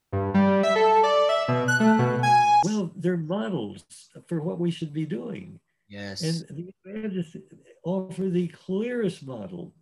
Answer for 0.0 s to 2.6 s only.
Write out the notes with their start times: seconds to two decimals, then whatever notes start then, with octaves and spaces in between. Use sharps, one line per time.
0.13 G2
0.34 G3
0.63 E5
0.76 A4
1.03 D5
1.29 E5
1.48 B2
1.68 F#6
1.80 A3
1.99 B2
2.23 G#5